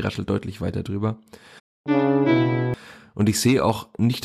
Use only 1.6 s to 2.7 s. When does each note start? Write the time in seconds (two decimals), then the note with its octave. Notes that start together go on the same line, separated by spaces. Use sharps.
1.88 C#3 D4
2.27 B2 E4